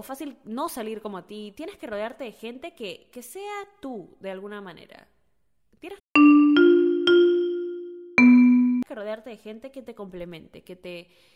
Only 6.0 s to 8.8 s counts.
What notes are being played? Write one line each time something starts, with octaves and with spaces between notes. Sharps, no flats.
D4
F4
F4
B3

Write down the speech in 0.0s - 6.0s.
fácil no salir como a ti. Tienes que rodearte de gente que, que sea tú, de alguna manera. Tienes